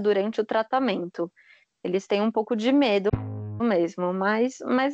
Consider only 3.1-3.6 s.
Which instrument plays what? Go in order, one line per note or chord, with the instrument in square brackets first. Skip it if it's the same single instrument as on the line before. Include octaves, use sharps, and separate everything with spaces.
[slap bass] G#2 C4